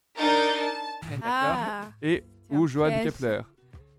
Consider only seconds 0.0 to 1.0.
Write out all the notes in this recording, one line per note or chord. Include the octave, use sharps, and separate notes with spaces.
D4 D#4 A#4 G6 A6
A5